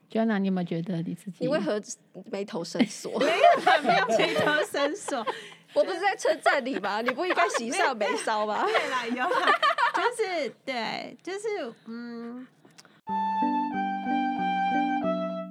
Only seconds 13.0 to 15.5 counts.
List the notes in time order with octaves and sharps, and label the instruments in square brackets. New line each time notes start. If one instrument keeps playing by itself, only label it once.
[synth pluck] G3 [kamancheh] A5
[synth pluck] B3 D4
[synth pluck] G3 [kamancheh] G5
[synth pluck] B3 D4 [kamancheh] G5
[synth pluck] F#3 [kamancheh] G5
[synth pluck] B3 D4
[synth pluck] F#3 [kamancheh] E5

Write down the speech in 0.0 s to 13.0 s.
，Joanna，你有没有觉得你自己？你为何眉头深锁？没有没有眉头深锁。我不是在称赞你吗？你不应该喜上眉梢吗？对啦，有，就是对，就是嗯，